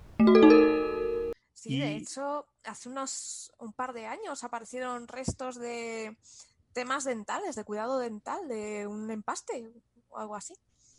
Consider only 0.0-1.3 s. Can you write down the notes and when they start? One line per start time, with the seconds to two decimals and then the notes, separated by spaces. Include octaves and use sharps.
0.20 A3
0.27 F#4
0.35 A4
0.43 D#4
0.50 A#4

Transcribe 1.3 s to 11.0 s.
Sí, de hecho, hace unos un par de años aparecieron restos de temas dentales, de cuidado dental, de un empaste o algo así.